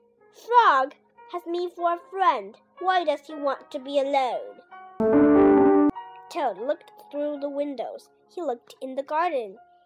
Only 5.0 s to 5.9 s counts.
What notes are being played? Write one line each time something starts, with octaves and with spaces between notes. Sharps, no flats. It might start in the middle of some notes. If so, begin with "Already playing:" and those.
Already playing: A3
D4
G4
D4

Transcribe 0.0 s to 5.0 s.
Frog has me for a friend. Why does he want to be alone?